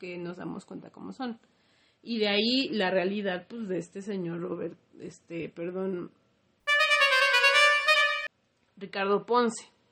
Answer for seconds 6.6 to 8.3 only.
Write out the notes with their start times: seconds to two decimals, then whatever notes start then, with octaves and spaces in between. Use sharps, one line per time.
6.68 D5
6.79 D#5
6.90 D5
7.01 C#5
7.11 C5
7.21 C#5
7.33 B4
7.43 C#5
7.54 D5
7.88 D#5
7.96 D5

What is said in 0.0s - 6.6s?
que nos damos cuenta cómo son. Y de ahí la realidad pues de este señor Robert, este, perdón,